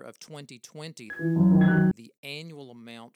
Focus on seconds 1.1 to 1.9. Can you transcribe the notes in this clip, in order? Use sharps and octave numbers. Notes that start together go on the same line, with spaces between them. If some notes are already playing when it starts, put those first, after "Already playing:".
Already playing: G#6
E3
F#2
D#3
G#6
F#3 F#6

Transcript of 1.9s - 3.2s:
the annual amount